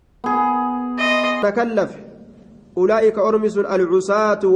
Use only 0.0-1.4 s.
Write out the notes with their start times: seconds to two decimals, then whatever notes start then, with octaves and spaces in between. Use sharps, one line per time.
0.24 B3 G#4
0.98 D#5 C6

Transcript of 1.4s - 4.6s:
na kallafe ulaa'ika ormi sun alcusaatu